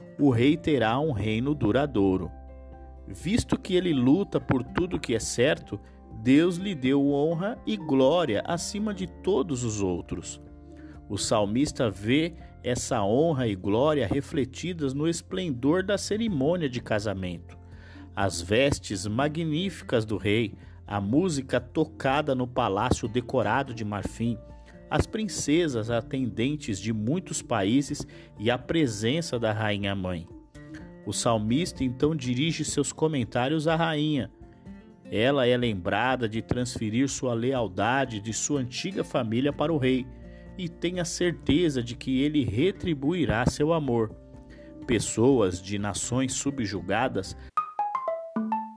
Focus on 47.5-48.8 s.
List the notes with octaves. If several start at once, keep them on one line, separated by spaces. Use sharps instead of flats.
D#6
G#5
C6
E5
A3
A5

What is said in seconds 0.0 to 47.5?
o rei terá um reino duradouro. Visto que ele luta por tudo que é certo, Deus lhe deu honra e glória acima de todos os outros. O salmista vê essa honra e glória refletidas no esplendor da cerimônia de casamento. As vestes magníficas do rei, a música tocada no palácio decorado de marfim, as princesas atendentes de muitos países e a presença da rainha mãe. O salmista então dirige seus comentários à rainha. Ela é lembrada de transferir sua lealdade de sua antiga família para o rei e tem a certeza de que ele retribuirá seu amor. Pessoas de nações subjugadas